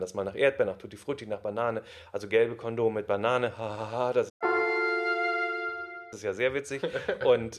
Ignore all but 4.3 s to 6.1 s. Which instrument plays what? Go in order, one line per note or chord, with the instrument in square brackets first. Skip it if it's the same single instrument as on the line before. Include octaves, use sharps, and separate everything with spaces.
[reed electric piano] F4 F#4 A4 [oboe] F5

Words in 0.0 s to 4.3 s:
das mal nach Erdbeer, nach Tutti Frutti, nach Banane, also gelbe Kondome mit Banane, hahaha, das